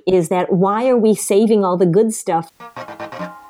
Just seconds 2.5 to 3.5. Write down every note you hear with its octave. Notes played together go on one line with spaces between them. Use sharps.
A#3
A#2
G#2
G#2
A#2
F2